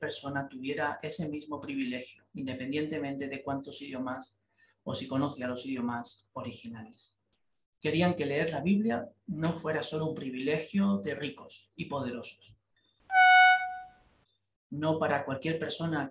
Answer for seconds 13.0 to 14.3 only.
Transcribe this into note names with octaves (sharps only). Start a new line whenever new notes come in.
F#5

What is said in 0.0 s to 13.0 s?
persona tuviera ese mismo privilegio, independientemente de cuántos idiomas o si conocía los idiomas originales. Querían que leer la Biblia no fuera solo un privilegio de ricos y poderosos,